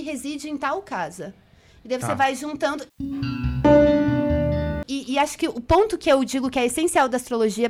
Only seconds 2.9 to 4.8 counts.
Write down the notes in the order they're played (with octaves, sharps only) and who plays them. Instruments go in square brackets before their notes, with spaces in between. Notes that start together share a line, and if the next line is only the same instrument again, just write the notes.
[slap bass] C#4
B2
C2
[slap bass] G#3 [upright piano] D4
[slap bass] C#4
B2
D#2
G#3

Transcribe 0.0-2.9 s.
reside em tal casa. E daí você Tá. vai juntando.